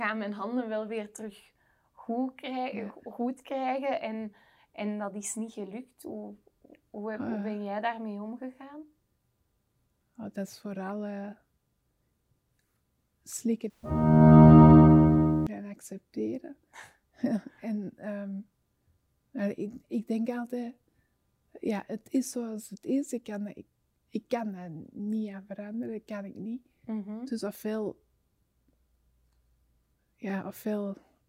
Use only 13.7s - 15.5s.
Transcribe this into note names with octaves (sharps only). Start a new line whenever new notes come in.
D#2 D#4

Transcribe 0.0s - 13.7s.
gaan mijn handen wel weer terug goed krijgen. Goed krijgen en, en dat is niet gelukt. Hoe, hoe, hoe Ah. ben jij daarmee omgegaan? Oh, dat is vooral eh, slikken